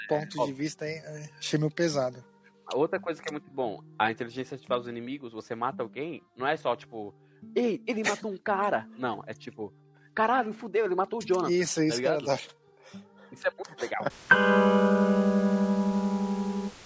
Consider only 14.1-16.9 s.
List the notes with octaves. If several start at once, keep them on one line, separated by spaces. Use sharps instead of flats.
G3 G#3 B4 C6 G6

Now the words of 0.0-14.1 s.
ponto de óbvio. vista aí achei meio pesado. Outra coisa que é muito bom, a inteligência artificial dos inimigos, você mata alguém, não é só tipo, ei, ele matou um cara. Não, é tipo, caralho, fudeu, ele matou o Jonathan. Isso, isso, ligado? cara. Isso é muito legal.